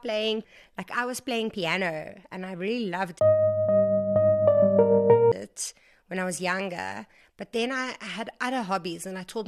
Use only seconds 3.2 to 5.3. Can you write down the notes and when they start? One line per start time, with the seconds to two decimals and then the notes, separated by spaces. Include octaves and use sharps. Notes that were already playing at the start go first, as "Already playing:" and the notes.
3.21 G#2 D#5
3.68 G3 D#5
4.16 G#2 D#5
4.47 D5
4.62 G3
4.79 A#4
5.09 A#2 A#4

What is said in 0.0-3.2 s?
playing. Like I was playing piano and I really loved